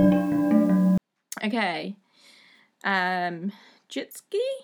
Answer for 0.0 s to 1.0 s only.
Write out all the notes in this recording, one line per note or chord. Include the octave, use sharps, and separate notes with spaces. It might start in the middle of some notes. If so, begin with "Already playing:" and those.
Already playing: F#3 D4 D5
D4
F#3
A3
F#3